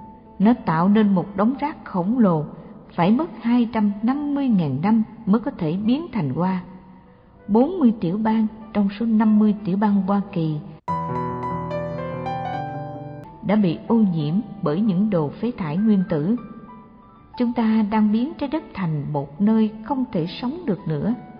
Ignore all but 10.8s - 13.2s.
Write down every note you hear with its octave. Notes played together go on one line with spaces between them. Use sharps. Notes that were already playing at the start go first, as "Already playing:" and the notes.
E2 B5
B2
B5
E2
B5
E2
E2 D5
B2
C5
B2
G5
B2
F#5
D3 G5
D3
D3